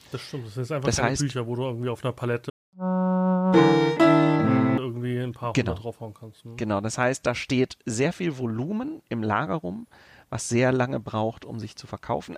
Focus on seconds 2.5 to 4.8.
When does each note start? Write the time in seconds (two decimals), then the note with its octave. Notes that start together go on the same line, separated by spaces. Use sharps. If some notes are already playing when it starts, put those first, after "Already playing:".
2.76 F#3
3.54 D3 E3 A#4
4.00 D#3 D4 E4
4.41 A2 C3